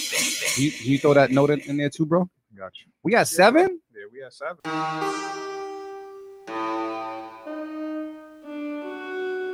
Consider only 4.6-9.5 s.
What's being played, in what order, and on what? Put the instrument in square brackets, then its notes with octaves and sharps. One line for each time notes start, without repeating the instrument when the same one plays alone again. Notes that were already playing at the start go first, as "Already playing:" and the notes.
[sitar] D#3
G4
A2
[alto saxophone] D#4
[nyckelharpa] D4
F#4